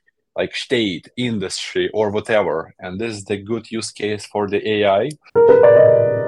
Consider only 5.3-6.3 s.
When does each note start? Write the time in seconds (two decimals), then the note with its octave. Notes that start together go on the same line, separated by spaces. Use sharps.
5.35 A#4
5.49 B4
5.63 D5
5.76 D#5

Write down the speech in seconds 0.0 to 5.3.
like state, industry, or whatever. And this is the good use case for the AI,